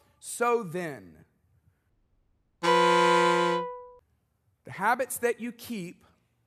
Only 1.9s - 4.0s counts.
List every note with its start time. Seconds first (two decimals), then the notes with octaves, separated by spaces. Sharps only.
2.64 F3 B4